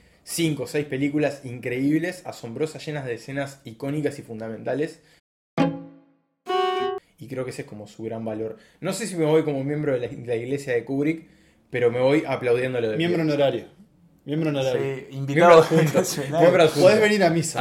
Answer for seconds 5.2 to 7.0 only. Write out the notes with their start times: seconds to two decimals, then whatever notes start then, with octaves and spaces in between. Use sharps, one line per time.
5.58 E3 C#4 C5
6.48 F#4 G4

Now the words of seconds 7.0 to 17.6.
y creo que ese es como su gran valor. No sé si me voy como miembro de la, de la iglesia de Kubrick, pero me voy aplaudiéndolo de Miembro honorario. Miembro honorario. Sí, invitado. Podés venir a misa.